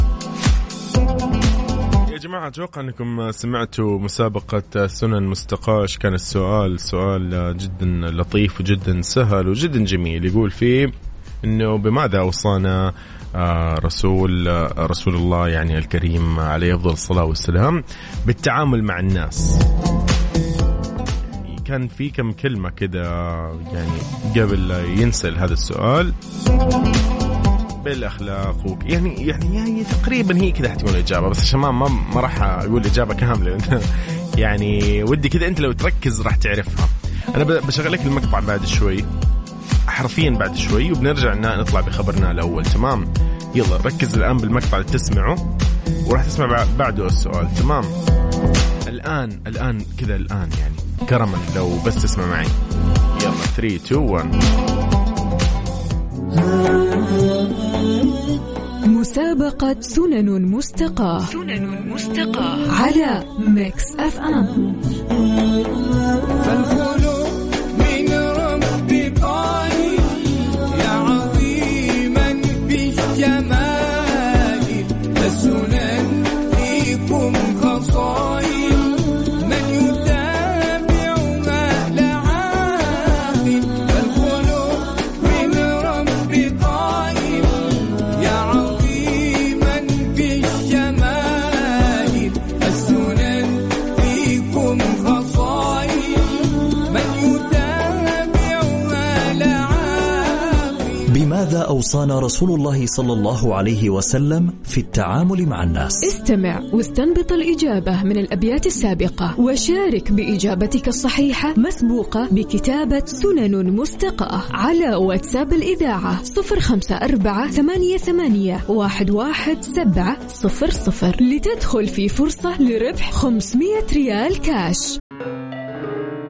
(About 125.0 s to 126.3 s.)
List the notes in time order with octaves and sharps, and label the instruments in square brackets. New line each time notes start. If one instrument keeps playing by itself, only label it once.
[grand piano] C#3
[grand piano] C3 [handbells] B4
[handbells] E5
[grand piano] D3
D#3
[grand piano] D3 [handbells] G#4
[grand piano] D#3
D3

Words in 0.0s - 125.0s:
يا جماعة أتوقع أنكم سمعتوا مسابقة سنن مستقاش. كان السؤال سؤال جدا لطيف وجدا سهل وجدا جميل. يقول فيه إنه بماذا أوصانا رسول رسول الله يعني الكريم عليه أفضل الصلاة والسلام بالتعامل مع الناس. كان في كم كلمة كده يعني قبل ينسل هذا السؤال. بالأخلاق وك يعني يعني يعني تقريبا هي كذا حتكون الإجابة بس عشان ما, ما راح أقول إجابة كاملة. يعني ودي كذا أنت لو تركز راح تعرفها. أنا بشغل لك المقطع بعد شوي. حرفيا بعد شوي وبنرجع نطلع بخبرنا الأول. تمام؟ يلا ركز الآن بالمقطع اللي تسمعه وراح تسمع بعده السؤال. تمام؟ الآن الآن كذا الآن يعني. كرما لو بس تسمع معي. يلا 3 2 1 مسابقة سنن مستقاة. سنن مستقاة. على Mix FM. بماذا أوصانا رسول الله صلى الله عليه وسلم في التعامل مع الناس. استمع واستنبط الإجابة من الأبيات السابقة وشارك بإجابتك الصحيحة مسبوقة بكتابة سنن مستقاة على واتساب الإذاعة صفر خمسة أربعة ثمانية, ثمانية واحد, واحد سبعة صفر صفر لتدخل في فرصة لربح 500 ريال كاش.